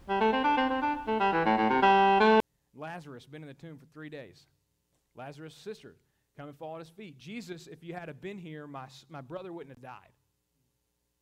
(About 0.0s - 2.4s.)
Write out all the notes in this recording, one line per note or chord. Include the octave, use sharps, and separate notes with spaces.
G3
A3
C4
D4
C4
C4
D4
A3
G3
E3
A2
A2
C3
G3
A3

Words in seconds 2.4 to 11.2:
Lazarus been in the tomb for three days. Lazarus' sister come and fall at his feet. Jesus, if you had have been here, my, my brother wouldn't have died.